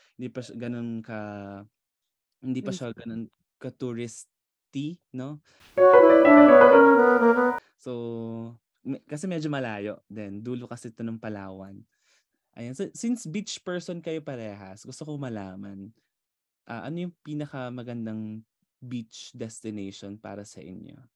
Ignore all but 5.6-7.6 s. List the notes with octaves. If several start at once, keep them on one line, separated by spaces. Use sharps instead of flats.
F#4 C#5
B4
E4
D5
D4 E5
D5
B3 C#5
B4
C#4 A#4
B3
A#3
B3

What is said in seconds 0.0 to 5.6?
Hindi pa siya ganun ka, hindi pa siya ganun ka-touristy, no?